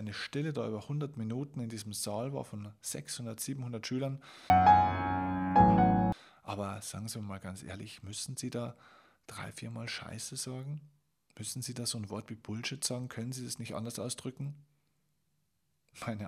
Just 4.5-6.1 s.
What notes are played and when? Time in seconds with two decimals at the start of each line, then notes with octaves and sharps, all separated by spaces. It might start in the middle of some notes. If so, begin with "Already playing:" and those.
Already playing: F#2 F#3 F#5
4.66 G#5
5.56 A1 A2 F#3 B3 G#5
5.78 F#5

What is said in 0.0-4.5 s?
eine Stille da über 100 Minuten in diesem Saal war von 600, 700 Schülern.